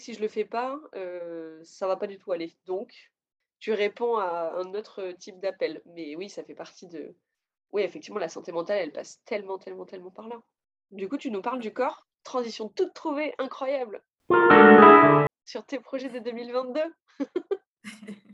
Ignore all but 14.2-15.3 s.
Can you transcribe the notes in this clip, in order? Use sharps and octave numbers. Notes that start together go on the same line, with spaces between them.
F4 A#4
G#3 A3 D4 F#4 A4 A#4
E4 G#4
D3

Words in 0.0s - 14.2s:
que si je le fais pas, euh, ça va pas du tout aller. Donc, tu réponds à un autre type d'appel. Mais oui, ça fait partie de. Oui, effectivement, la santé mentale, elle passe tellement, tellement, tellement par là. Du coup, tu nous parles du corps. Transition toute trouvée, incroyable,